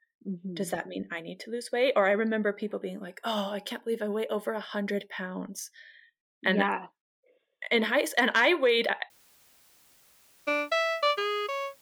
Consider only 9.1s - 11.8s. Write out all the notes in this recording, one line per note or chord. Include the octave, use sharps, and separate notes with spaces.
D4
E5
D5
G#4
C#5